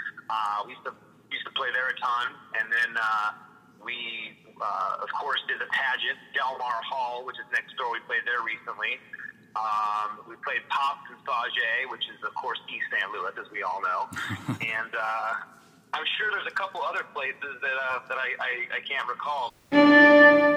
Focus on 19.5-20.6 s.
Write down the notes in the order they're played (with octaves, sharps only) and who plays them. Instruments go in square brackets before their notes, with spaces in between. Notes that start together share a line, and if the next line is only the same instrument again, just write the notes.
[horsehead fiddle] D4 D5